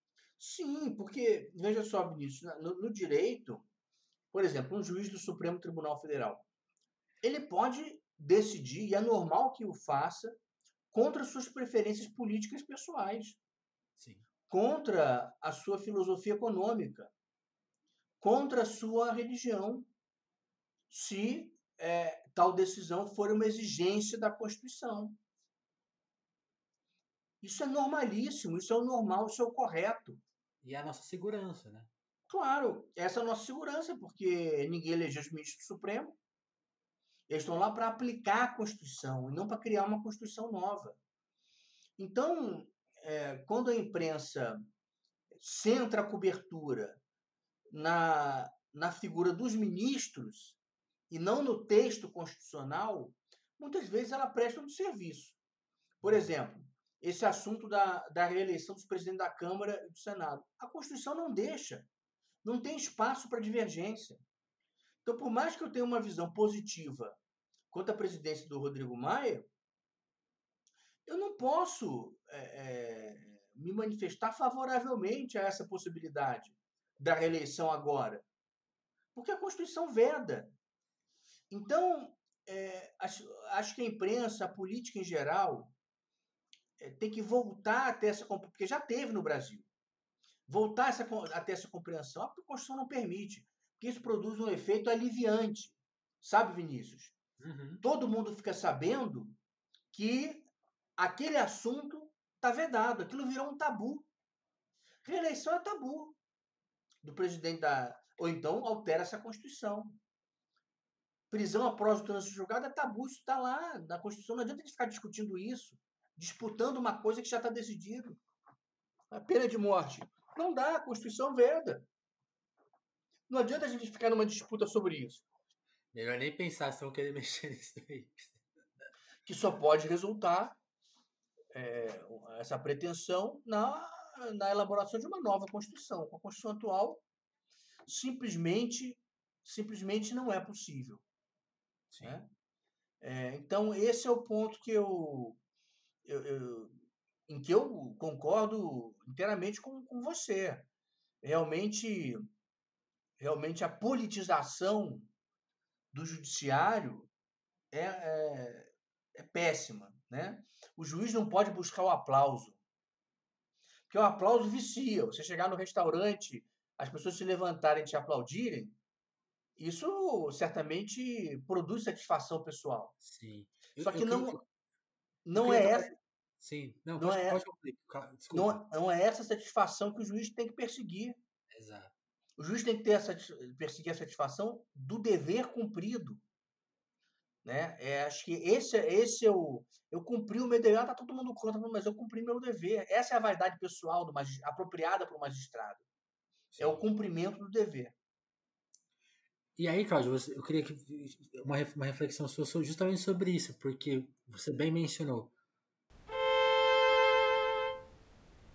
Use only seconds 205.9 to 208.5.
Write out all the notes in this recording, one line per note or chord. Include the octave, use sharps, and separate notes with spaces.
A4 C5